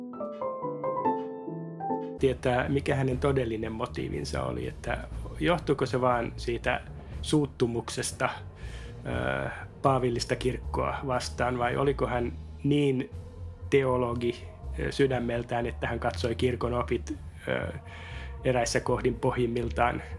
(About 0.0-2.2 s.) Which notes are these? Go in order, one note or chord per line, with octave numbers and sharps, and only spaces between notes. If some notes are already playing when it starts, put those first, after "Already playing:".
Already playing: B3
E6
A3 D5 D6
C5 C6
D3 B4 B5
C5 C6
B5
C4 A4 A5
E3
G5
C4 A4 A5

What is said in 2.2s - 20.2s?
tietää, mikä hänen todellinen motiivinsa oli, että johtuuko se vaan siitä suuttumuksesta paavillista kirkkoa vastaan vai oliko hän niin teologi sydämeltään, että hän katsoi kirkon opit eräissä kohdin pohjimmiltaan